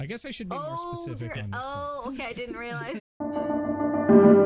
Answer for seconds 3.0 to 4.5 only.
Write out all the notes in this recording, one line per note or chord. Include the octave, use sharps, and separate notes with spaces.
D4
D4
D4
D4
D4
D4
G3
G3